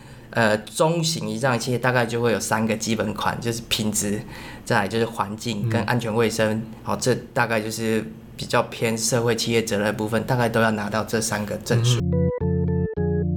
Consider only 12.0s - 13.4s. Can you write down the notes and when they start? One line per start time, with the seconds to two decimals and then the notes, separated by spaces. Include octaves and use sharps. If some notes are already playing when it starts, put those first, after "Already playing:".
Already playing: F2 C#3 F3
12.13 B4
12.41 F2 C#3 F3 A4
12.68 A4
12.97 F2 D3 F3 G#4